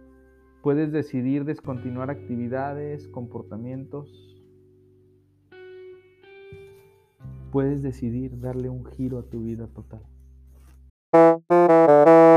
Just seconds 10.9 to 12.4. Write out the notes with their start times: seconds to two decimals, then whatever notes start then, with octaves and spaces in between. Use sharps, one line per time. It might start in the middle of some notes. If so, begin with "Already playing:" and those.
11.14 E3
11.50 F3
11.68 E3
11.87 D3
12.06 E3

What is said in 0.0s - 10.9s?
Puedes decidir descontinuar actividades, comportamientos. Puedes decidir darle un giro a tu vida total.